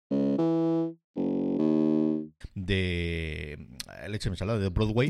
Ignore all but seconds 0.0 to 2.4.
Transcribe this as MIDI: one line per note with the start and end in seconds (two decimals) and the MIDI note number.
0.11 0.37 37
0.38 0.86 52
1.16 1.53 30
1.58 2.23 39